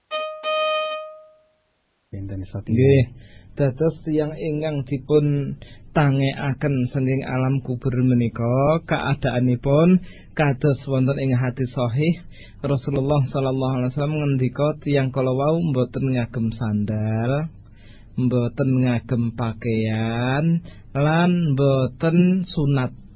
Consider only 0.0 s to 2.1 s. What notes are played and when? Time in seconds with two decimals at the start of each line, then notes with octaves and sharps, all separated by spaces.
0.11 D#5
0.43 D#5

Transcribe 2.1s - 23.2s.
benten Ustaz Nggih. dados tiyang ingkang dipun tangekaken senging alam kubur menika keadaanipun kados wonten ing hadis sahih Rasulullah sallallahu alaihi wasallam ngendika tiyang kala wau mboten ngagem sandal mboten ngagem pakaian lan mboten sunat.